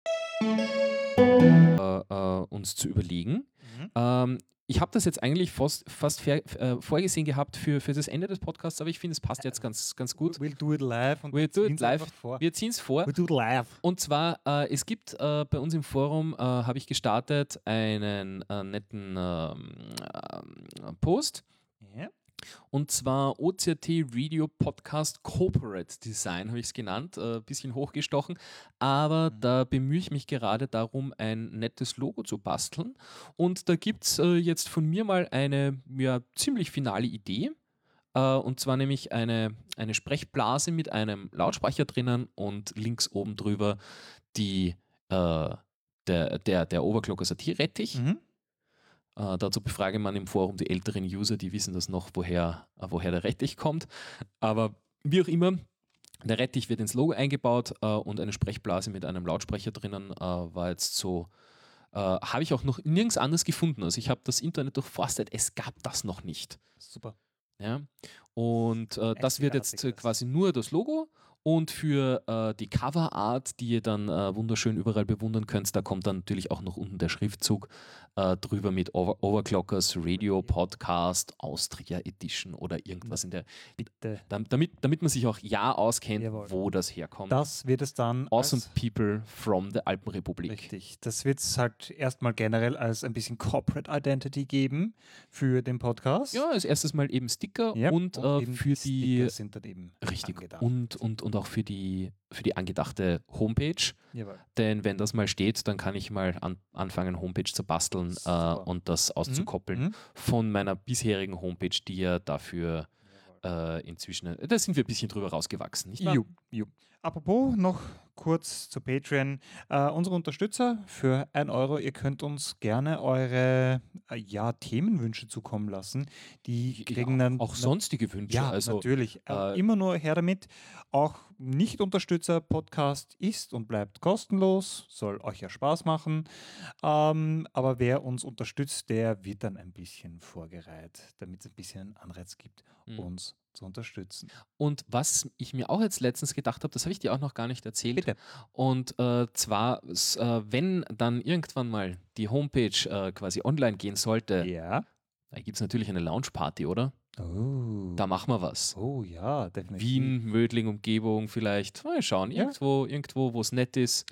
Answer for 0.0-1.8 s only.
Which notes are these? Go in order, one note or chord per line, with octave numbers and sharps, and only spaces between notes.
E5
A3
C#5
B3
E3 D4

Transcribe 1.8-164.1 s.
äh, äh, uns zu überlegen. Mhm. Ähm, ich habe das jetzt eigentlich fast, fast fair, äh, vorgesehen gehabt für, für das Ende des Podcasts, aber ich finde, es passt jetzt ganz, ganz gut. We'll do it live und We'll do it live. Vor. Wir ziehen es vor. We'll do it live. Und zwar, äh, es gibt äh, bei uns im Forum, äh, habe ich gestartet, einen äh, netten ähm, äh, Post. Ja. Und zwar OCT Radio Podcast Corporate Design, habe ich es genannt, ein äh, bisschen hochgestochen. Aber da bemühe ich mich gerade darum, ein nettes Logo zu basteln. Und da gibt es äh, jetzt von mir mal eine ja, ziemlich finale Idee. Äh, und zwar nämlich eine, eine Sprechblase mit einem Lautsprecher drinnen und links oben drüber die, äh, der, der, der Overclocker Satirrettich. Mhm. Äh, dazu befrage man im Forum die älteren User, die wissen das noch, woher, äh, woher der Rettich kommt. Aber wie auch immer, der Rettich wird ins Logo eingebaut äh, und eine Sprechblase mit einem Lautsprecher drinnen äh, war jetzt so. Äh, habe ich auch noch nirgends anders gefunden. Also ich habe das Internet durchforstet, es gab das noch nicht. Super. Ja? Und äh, das wird jetzt quasi nur das Logo und für äh, die Coverart, die ihr dann äh, wunderschön überall bewundern könnt, da kommt dann natürlich auch noch unten der Schriftzug äh, drüber mit Over Overclockers Radio Podcast Austria Edition oder irgendwas in der. Bitte. Dam- Damit, damit man sich auch ja auskennt, Jawohl. wo das herkommt. Das wird es dann. awesome People from the Alpenrepublik. Richtig. Das wird es halt erstmal generell als ein bisschen Corporate Identity geben für den Podcast. Ja, als erstes mal eben Sticker Ja, und, äh, eben für die. Sticker sind dann eben Richtig. angedacht. Und, und, und auch für die, für die angedachte Homepage. Jawohl. Denn wenn das mal steht, dann kann ich mal an, anfangen, Homepage zu basteln äh, und das auszukoppeln Mhm. von meiner bisherigen Homepage, die ja dafür äh, inzwischen, da sind wir ein bisschen drüber rausgewachsen, nicht wahr? Ju, ju. Apropos noch kurz zu Patreon. Äh, unsere Unterstützer für 1 Euro, ihr könnt uns gerne eure äh, ja, Themenwünsche zukommen lassen. Die kriegen dann auch sonstige Wünsche. Ja, also, natürlich. Äh, äh, immer nur her damit. Auch Nicht-Unterstützer-Podcast ist und bleibt kostenlos, soll euch ja Spaß machen. Ähm, aber wer uns unterstützt, der wird dann ein bisschen vorgereiht, damit es ein bisschen einen Anreiz gibt, Mhm. uns zu unterstützen. Und was ich mir auch jetzt letztens gedacht habe, das habe ich dir auch noch gar nicht erzählt. Bitte. Und äh, zwar, äh, wenn dann irgendwann mal die Homepage äh, quasi online gehen sollte, Ja. da gibt es natürlich eine Launchparty, oder? Oh. Da machen wir was. oh ja, definitiv. Wien, Mödling, Umgebung vielleicht. Mal schauen, Ja. irgendwo, irgendwo, wo es nett ist.